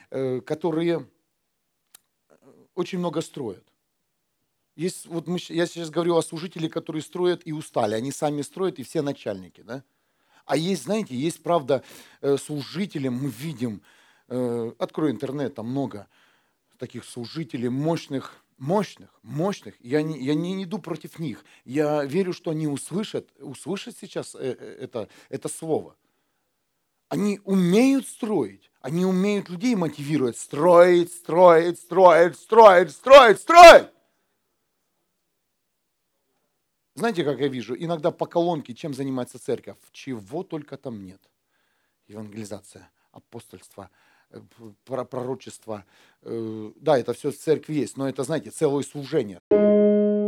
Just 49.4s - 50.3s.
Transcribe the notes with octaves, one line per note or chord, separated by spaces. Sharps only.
G#3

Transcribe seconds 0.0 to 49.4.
э, которые э, очень много строят. Есть, вот мы, я сейчас говорю о служителях, которые строят и устали. Они сами строят, и все начальники. Да? А есть, знаете, есть, правда, служители, мы видим, открой интернет, там много таких служителей, мощных, мощных, мощных. Я не, я не иду против них. Я верю, что они услышат, услышат сейчас э, э, это, это слово. Они умеют строить, они умеют людей мотивировать. Строить, строить, строить, строить, строить, строить. Знаете, как я вижу? Иногда по колонке, чем занимается церковь? Чего только там нет. Евангелизация, апостольство, пророчество. Э, да, это все в церкви есть, но это, знаете, целое служение.